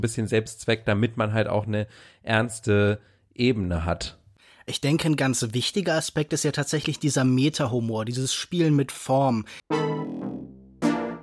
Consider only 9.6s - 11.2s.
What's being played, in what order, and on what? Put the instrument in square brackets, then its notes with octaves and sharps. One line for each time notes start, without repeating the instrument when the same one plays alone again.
[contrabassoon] E1 [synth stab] D#3 A4 B5
[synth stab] C2
[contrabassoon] A#1 [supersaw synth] E3 A#3 D4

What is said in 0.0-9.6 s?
ein bisschen Selbstzweck, damit man halt auch eine ernste Ebene hat? Ich denke, ein ganz wichtiger Aspekt ist ja tatsächlich dieser Meta-Humor, dieses Spielen mit Form.